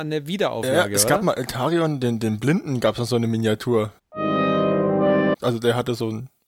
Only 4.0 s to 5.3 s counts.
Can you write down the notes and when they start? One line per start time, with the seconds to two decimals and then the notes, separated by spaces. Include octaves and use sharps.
4.15 G#1 G#2 E3 G3 C4 D#5
4.97 D5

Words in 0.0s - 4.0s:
eine Ja, Wiederauflage, es oder? gab mal Eltarion, den, den Blinden, gab es noch so eine Miniatur.